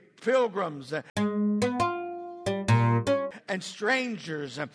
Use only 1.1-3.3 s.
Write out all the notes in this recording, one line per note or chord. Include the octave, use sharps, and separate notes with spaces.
G#3
B3
F4
G3
A#2
C#4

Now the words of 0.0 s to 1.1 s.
pilgrims